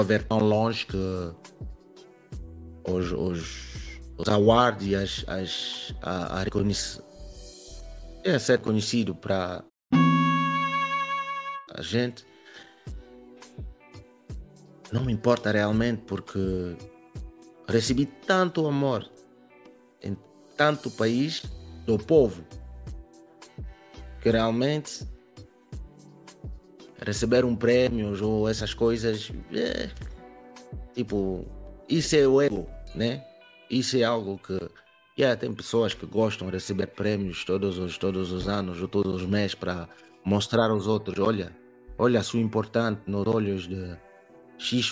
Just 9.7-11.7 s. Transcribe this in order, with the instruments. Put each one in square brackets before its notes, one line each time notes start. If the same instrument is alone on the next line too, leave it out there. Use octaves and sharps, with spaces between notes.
[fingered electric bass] E3 B3 C4 [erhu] C#5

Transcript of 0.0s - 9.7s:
a ver tão longe que os, os, os awards e as, as, a, a reconhecer, é ser conhecido para